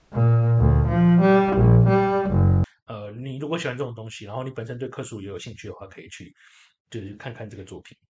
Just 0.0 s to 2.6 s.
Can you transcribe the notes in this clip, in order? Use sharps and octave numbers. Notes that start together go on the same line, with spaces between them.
A#2
D2
F3
G3
A#1
G3
F#1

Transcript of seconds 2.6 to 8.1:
呃，你如果喜欢这种东西，然后你本身对克苏也有兴趣的话，可以去就是看看这个作品。